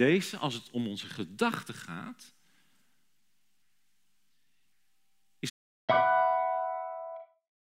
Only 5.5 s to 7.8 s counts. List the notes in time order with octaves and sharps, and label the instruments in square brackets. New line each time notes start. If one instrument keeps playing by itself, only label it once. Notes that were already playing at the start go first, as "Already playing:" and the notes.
[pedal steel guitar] E5 F#5 B5 D6 F#6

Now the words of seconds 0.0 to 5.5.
deze, als het om onze gedachten gaat, is